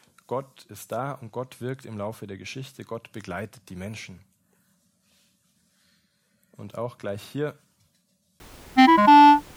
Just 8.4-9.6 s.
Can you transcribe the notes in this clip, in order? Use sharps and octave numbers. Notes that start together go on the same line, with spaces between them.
C4
E4
G#3
D4